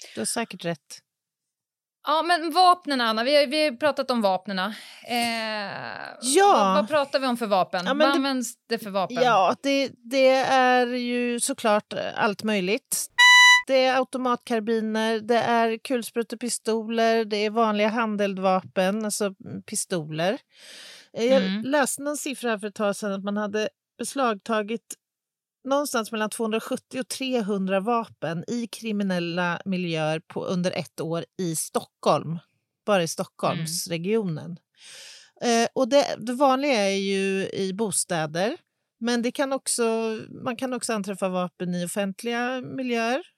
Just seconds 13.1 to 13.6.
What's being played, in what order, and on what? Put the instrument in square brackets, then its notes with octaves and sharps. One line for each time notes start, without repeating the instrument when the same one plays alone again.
[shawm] B5